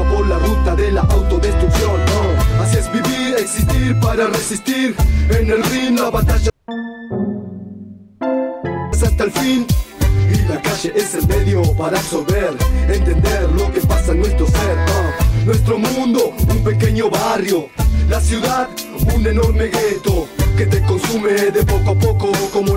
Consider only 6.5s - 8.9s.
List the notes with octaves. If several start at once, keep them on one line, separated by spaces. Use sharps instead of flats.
A#3 A6
G2 B2 F#3 G#3
C4 E4 C5 F5 A5
F2 C#3 F3 A4 G#5 B5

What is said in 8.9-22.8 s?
es hasta el fin. Y la calle es el medio para absorber, entender lo que pasa en nuestro ser. Nuestro mundo, un pequeño barrio. La ciudad, un enorme gueto que te consume de poco a poco, como